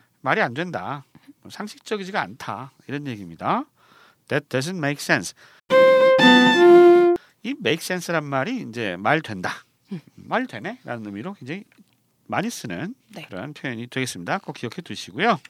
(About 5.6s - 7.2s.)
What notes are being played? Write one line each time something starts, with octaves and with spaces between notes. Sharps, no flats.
C5
B3 A5
F4